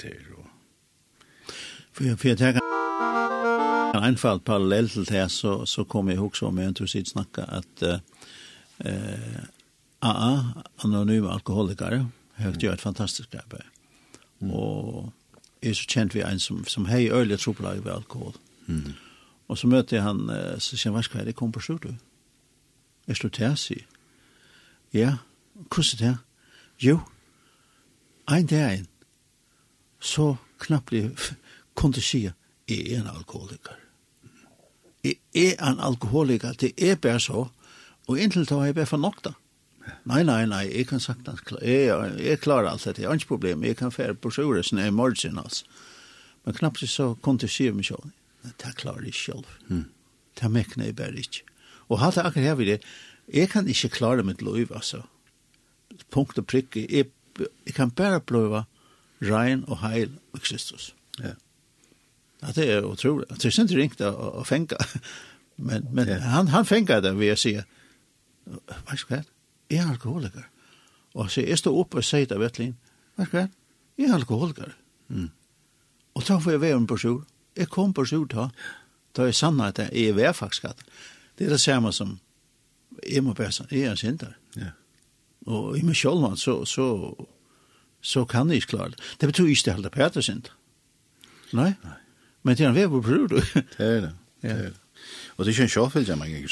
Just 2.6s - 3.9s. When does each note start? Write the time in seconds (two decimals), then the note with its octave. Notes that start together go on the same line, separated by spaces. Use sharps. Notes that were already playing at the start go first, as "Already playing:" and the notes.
Already playing: E4 A#4
2.71 G4
3.00 A#3 A#4
3.15 A#4
3.30 A#3 C5
3.43 A#4
3.58 D4 A4
3.72 A#4